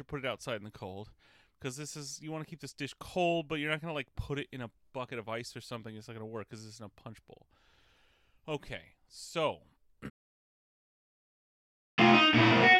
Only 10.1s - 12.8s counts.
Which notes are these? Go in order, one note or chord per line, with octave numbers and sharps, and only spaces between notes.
A3 F4
D#4
A#2 E4
G#2 A#3
F#4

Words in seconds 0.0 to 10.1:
put it outside in the cold. Because this is you want to keep this dish cold, but you're not gonna like put it in a bucket of ice or something. It's not gonna work because it's in a punch bowl. Okay, so